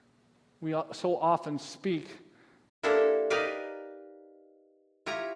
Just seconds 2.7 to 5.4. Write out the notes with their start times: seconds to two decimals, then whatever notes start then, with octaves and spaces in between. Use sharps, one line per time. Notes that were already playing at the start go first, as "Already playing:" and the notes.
2.83 A#3 D4 E4 G4 A4 C5
3.30 D#4 G4 A#4 B4 D5 F5
5.06 E4 F4 G4 C#5 A#5